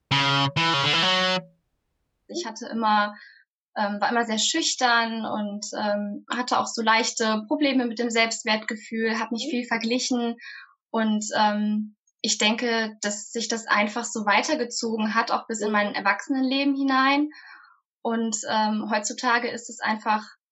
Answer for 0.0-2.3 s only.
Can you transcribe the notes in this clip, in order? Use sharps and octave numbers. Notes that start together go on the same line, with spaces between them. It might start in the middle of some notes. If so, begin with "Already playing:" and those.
C#3
E3
C#3
D3
E3
F#3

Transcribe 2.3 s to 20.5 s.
Ich hatte immer, ähm, war immer sehr schüchtern und ähm, hatte auch so leichte Probleme mit dem Selbstwertgefühl, habe mich viel verglichen und ähm, ich denke, dass sich das einfach so weitergezogen hat, auch bis in mein Erwachsenenleben hinein. Und ähm, heutzutage ist es einfach,